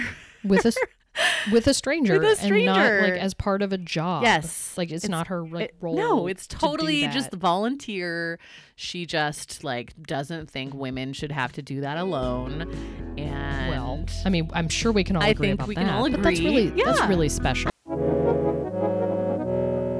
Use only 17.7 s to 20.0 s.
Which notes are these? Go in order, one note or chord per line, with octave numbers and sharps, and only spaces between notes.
D#2 C#3 E3 C#4 E4
B3 D#4
F#4 A#4
E4 G#4
G#2 F#3 D#4 F#4
E4 G#4
F#4 A#4
C#4 E4
B3
A#3 C#4
E2 B2 F#3 B3 D#4
B3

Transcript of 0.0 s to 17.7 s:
her, with a with a stranger, With a and not stranger. like as part of a job. Yes. like it's, not her like it- role. no it's totally that. just volunteer she just like doesn't think women should have to do that alone and well. I mean, I'm sure we can all I agree think about we that. can all But that's agree. really that's really special.